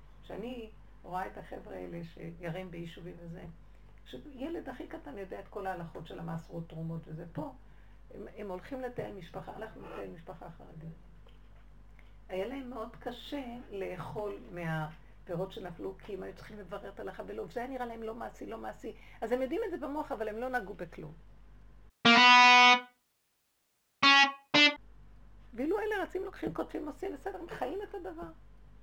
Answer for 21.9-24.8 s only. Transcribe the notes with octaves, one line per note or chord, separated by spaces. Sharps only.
A#3
B3
C#4
D4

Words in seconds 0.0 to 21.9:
כשאני רואה את החבר'ה האלה שגרים ביישובים וזה, שילד הכי קטן יודע את כל ההלכות של המעשרות תרומות וזה, פה הם, הם הולכים לטייל משפחה, הלכנו לטייל משפחה חרדית. היה להם מאוד קשה לאכול מהפירות שנפלו, כי הם היו צריכים לברר את הלכה ולא, וזה היה נראה להם לא מעשי, לא מעשי. אז הם יודעים את זה במוח, אבל הם לא נגעו בכלום.